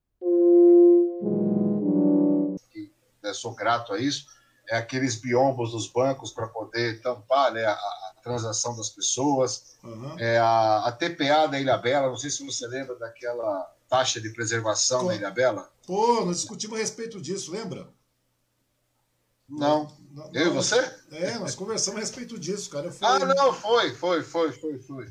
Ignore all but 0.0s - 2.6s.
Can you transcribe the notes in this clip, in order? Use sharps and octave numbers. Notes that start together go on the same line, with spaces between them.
F4 C5
A#2 D#3 E3 F#3 G#3
E3 F#3 G3 D4